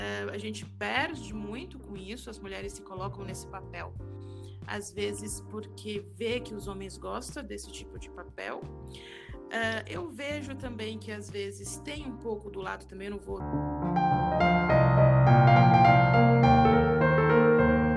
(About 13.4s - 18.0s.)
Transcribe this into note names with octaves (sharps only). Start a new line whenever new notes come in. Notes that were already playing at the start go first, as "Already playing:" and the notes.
Already playing: D2
D3
F3
G5
D2
D#5
F3 F5
C2 D#5
C2 D#5
A#2 G5
F5
F3 G5
G5
C2 F5
A#3 F5
D#2 G5
A4
D#2 A#4
D#3 C5
A4
A#3 A#4
D#2 C5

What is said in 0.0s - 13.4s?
a gente perde muito com isso, as mulheres se colocam nesse papel às vezes porque vê que os homens gostam desse tipo de papel. Uh, eu vejo também que às vezes tem um pouco do lado, também não vou